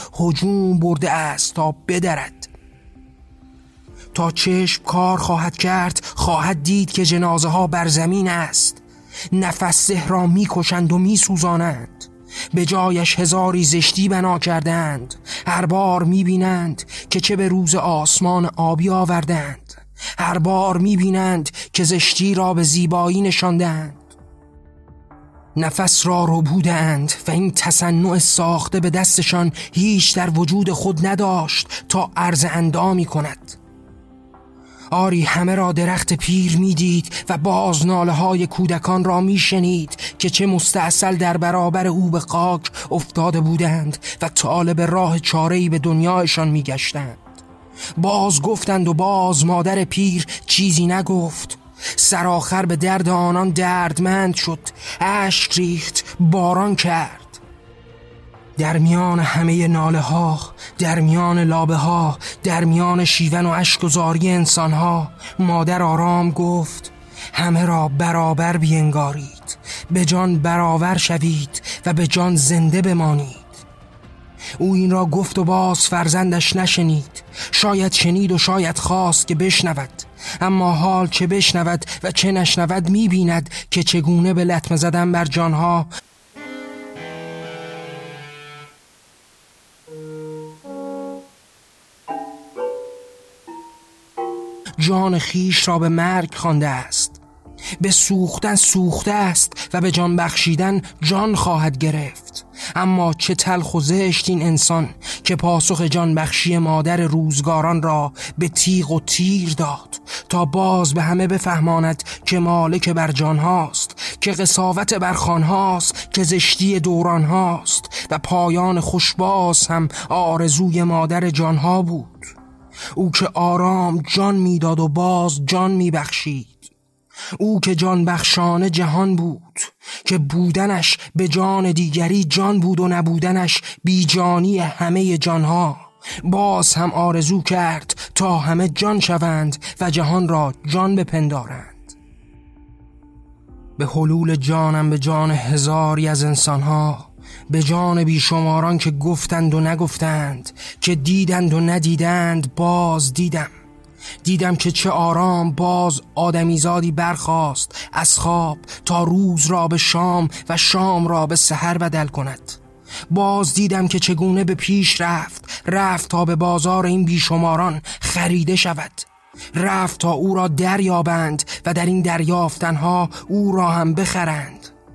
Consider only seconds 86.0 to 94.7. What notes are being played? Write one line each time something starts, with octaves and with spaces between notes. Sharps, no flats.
G#3 C4 D4
E2 E3 G5
A4 F#5
D#3 A#4
G3 B3 C#4 A#4
C#4 D4 A4 E5 G5 B5
G4 G#4 B4 C#5 A5 B5
E4 A#5
F4 F#4 A#4 F5 G5 C#6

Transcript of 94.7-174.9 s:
جان خیش را به مرگ خوانده است. به سوختن سوخته است و به جان بخشیدن جان خواهد گرفت. اما چه تلخ و زشت این انسان که پاسخ جان بخشی مادر روزگاران را به تیغ و تیر داد تا باز به همه بفهماند که مالک بر جان هاست که قصاوت بر خان هاست که زشتی دوران هاست و پایان خوشباز هم آرزوی مادر جان ها بود. او که آرام جان می‌داد و باز جان میبخشید. او که جان بخشانه جهان بود که بودنش به جان دیگری جان بود و نبودنش بیجانی همه جانها. باز هم آرزو کرد تا همه جان شوند و جهان را جان بپندارند. به حلول جانم به جان هزاری از انسانها به جان بیشماران که گفتند و نگفتند که دیدند و ندیدند باز دیدم. دیدم که چه آرام باز آدمیزادی برخاست از خواب تا روز را به شام و شام را به سحر بدل کند. باز دیدم که چگونه به پیش رفت رفت تا به بازار این بیشماران خریده شود. رفت تا او را دریابند و در این دریافتنها او را هم بخرند.